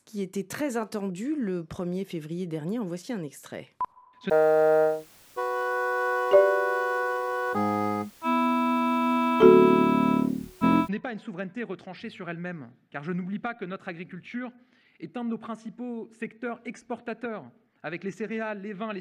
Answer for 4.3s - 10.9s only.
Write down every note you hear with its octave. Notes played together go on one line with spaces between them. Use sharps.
D#3
F#4 B4
G4 D5
G#2 G#3 G#4
B3 E4
D1 F#4 A4
F1 D#4 E4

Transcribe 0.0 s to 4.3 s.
qui était très attendue le 1er février dernier. En voici un extrait. Ce